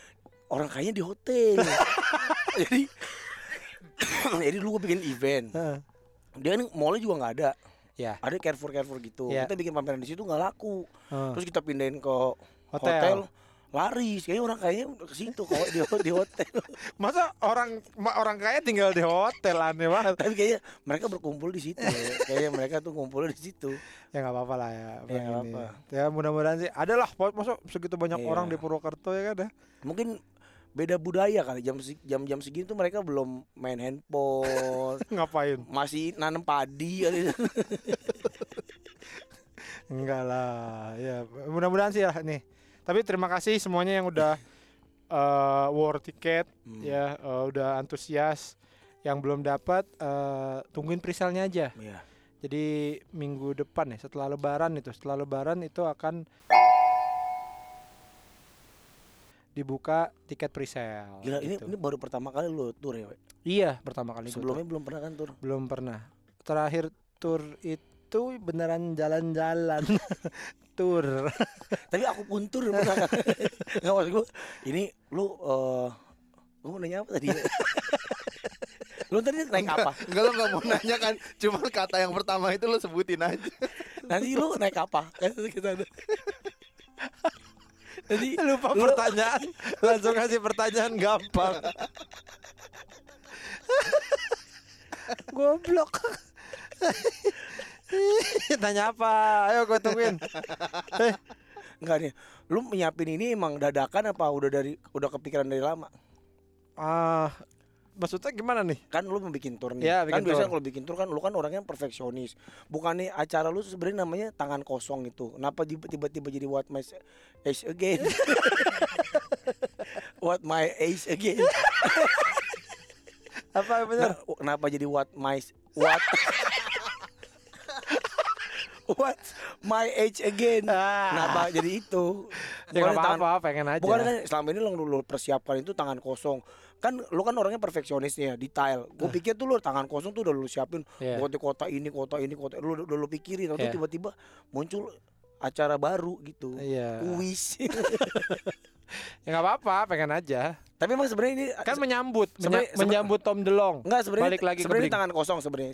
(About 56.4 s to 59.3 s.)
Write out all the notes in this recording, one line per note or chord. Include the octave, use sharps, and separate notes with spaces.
D#5 F#5 G5 A5 B5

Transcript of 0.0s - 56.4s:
Orang kayaknya di hotel. jadi jadi dulu gue bikin event. Dia kan mallnya juga nggak ada. ya Ada Carrefour Carrefour gitu. Iya. Kita bikin pameran di situ nggak laku. Heeh. Terus kita pindahin ke Hotel. hotel. Laris. Kayaknya orang kayaknya ke situ kok di, di hotel. masa orang orang kaya tinggal di hotel aneh banget Tapi kayaknya mereka berkumpul di situ. ya. kayaknya mereka tuh ngumpul di situ. ya nggak apa-apa lah ya Ya, apa. ya mudah-mudahan sih ada lah masa segitu banyak Iya. orang di Purwokerto ya kan ya Mungkin beda budaya kali jam se- jam-jam segini tuh mereka belum main handphone ngapain masih nanam padi kali Enggak lah, ya mudah-mudahan sih ya nih. Tapi terima kasih semuanya yang udah eh, war tiket, Hmm. ya eh, udah antusias. Yang belum dapat eh, tungguin presale-nya aja. Iya. Jadi minggu depan ya, setelah Lebaran itu, setelah Lebaran itu akan